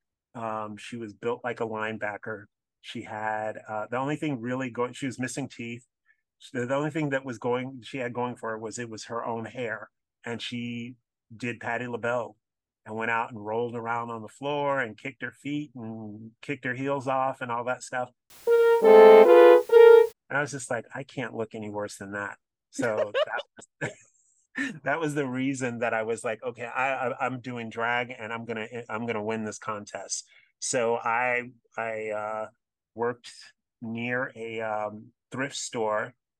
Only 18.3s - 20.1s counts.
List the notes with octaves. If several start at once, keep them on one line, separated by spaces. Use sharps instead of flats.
A#4
G#3 A3 C4 A4
F4 G#4 A4 B4
A4 A#4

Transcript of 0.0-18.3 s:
Um, she was built like a linebacker. She had uh, the only thing really going, she was missing teeth The only thing that was going she had going for her was it was her own hair, and she did Patti LaBelle and went out and rolled around on the floor and kicked her feet and kicked her heels off and all that stuff.